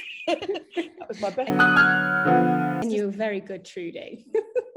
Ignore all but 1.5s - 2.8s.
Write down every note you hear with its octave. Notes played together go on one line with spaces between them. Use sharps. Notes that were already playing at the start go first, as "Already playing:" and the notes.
Already playing: D3 F#3 B3
D#6 F#6
F6 G#6
D3 F3 B3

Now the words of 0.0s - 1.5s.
that was my best.